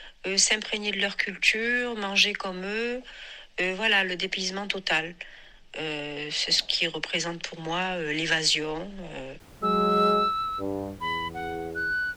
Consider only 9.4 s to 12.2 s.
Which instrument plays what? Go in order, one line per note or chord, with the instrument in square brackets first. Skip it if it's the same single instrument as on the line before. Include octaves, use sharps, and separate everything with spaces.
[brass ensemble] F#3 G#3 [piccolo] E6
[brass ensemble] G2
[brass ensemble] E2 [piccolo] B5
[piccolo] F#5
F#6